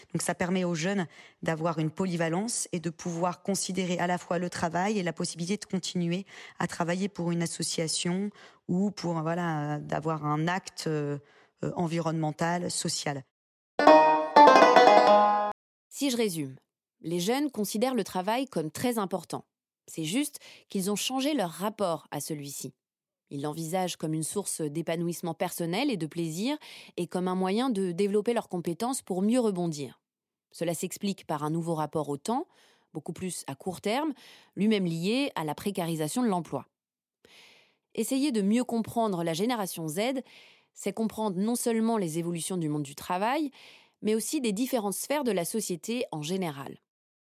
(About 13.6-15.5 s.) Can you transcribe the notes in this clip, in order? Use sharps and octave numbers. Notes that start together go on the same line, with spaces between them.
D4
D#3 D#4
D4 D5
C4 C5
G#4
B3 B4
B3 B4
G#3 G#4
B3
G#3